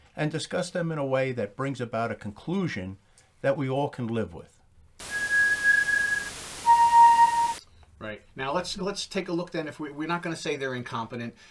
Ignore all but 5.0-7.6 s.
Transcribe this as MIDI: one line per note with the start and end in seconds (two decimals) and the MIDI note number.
5.10 6.25 92
6.65 7.50 82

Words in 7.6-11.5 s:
Right now, let's let's take a look then. If we, we're not going to say they're incompetent,